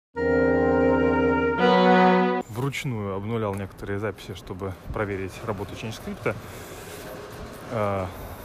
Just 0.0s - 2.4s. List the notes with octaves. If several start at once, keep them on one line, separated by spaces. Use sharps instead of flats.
E2 D3 C4 A#4
F#3 B3